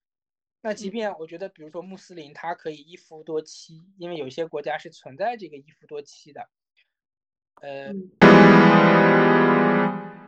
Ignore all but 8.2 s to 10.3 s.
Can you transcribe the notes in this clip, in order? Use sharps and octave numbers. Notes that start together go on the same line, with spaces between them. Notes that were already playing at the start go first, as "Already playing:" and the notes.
E3 F3 G3 G#3 B3